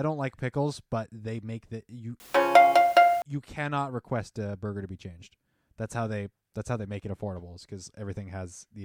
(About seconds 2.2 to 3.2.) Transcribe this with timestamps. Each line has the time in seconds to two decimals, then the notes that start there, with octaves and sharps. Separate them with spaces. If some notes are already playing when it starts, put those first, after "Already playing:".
2.34 C#3 F3 C#4
2.55 F5
2.75 F5
2.97 F5